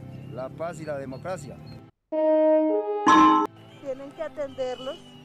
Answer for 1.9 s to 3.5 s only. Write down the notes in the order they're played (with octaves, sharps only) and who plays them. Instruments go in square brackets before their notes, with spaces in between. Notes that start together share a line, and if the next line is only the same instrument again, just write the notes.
[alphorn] D#4
G#4
[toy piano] D#4 C6 E6